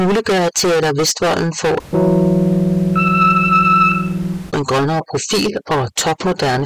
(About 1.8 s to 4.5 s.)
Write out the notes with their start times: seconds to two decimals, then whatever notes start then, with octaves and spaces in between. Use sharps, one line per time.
1.93 E3 F#3 E4
2.96 E6